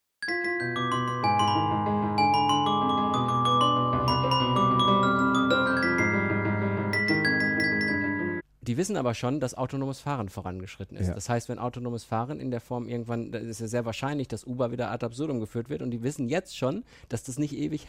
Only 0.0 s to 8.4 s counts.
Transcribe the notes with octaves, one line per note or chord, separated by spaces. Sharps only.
G#6
F4 B6
F4 B6
B2 G6
B2 D6
B2 C6
B3 C6
G#2 G#5
G#2 C6
B5
D#3
G#2
G#3
G#2
D3 G#5
D3 B5
D3 C6
G#3 D6
F2
D6
G#3
B2 D#6
B2 D6
B3 D6
D4 C6
B2
C2
C2 B5
C4
B5
B2
G3 D6
B2
D6
G3
F2 F6
C3 F6
F2 D#6
C4 F6
F2 G6
G#6
F3 B6
G#2 C7
G3
G#2
G#2
G3
G#2
G#3 B6
D#3 B6
F2 G#6
G#3 B6
D#3 B6
G#6
G#3
B6
G2 G#6
G2
F3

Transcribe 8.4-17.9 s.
die wissen aber schon, dass autonomes Fahren vorangeschritten ist. Ja. Das heißt, wenn autonomes Fahren in der Form irgendwann, da ist ja sehr wahrscheinlich, dass Uber wieder ad absurdum geführt wird und die wissen jetzt schon, dass das nicht ewig